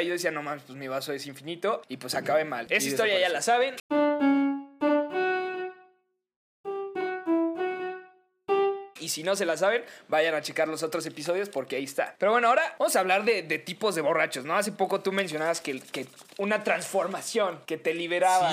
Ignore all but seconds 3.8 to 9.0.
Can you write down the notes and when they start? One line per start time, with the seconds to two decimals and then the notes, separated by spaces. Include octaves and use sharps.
3.91 D4
4.20 C#4
4.81 D4
5.12 F#4
6.65 G4
6.96 F#4
7.26 E4
7.57 F#4
8.49 G4